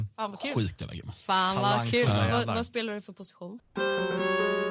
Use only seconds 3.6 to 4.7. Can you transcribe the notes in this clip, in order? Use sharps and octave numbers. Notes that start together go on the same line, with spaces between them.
G3 C5
F#3
F#3
G3 C#5
G#3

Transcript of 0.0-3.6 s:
Fan vad kul. Sjukt jävla grymma. Fan vad kul. alla Vad, vad spelar du för position?